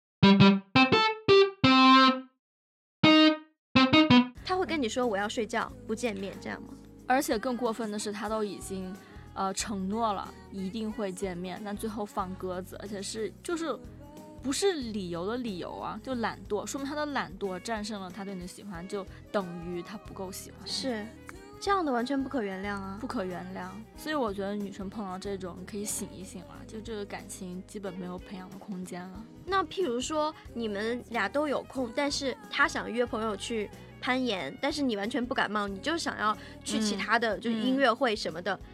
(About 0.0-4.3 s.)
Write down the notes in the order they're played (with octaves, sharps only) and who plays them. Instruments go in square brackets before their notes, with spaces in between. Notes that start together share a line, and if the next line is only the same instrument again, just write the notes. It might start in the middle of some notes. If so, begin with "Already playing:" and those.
[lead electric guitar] G3
G3
C4
A4
G4
C4
D#4
C4
D#4
B3